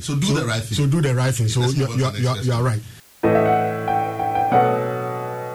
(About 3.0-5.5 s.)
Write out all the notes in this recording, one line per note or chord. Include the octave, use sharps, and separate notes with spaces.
A2 E3 A3 D#5
E5
F#5
G5
G5
G5
B2 F#3 A3 F#5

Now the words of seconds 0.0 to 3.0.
So do the right thing. So do the right thing. So you you're, you, are, you are right.